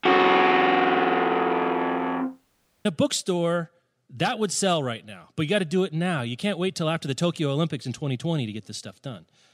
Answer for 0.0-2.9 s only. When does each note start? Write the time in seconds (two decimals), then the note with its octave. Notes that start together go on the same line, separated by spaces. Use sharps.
0.05 F2 F#4